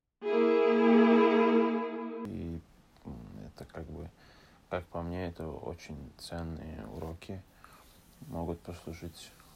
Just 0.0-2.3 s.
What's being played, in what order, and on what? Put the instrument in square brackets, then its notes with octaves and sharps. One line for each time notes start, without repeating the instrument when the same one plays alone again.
[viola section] A#3 E4 G#4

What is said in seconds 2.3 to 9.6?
и это как бы, как по мне, это очень ценные уроки, могут послужить